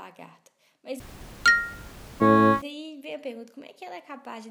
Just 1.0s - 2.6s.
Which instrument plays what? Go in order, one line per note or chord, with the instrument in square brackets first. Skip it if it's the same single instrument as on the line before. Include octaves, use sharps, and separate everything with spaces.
[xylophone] F6 A#6
[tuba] A2 [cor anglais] C#4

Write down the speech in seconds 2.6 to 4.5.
aí vem a pergunta, como é que ela é capaz de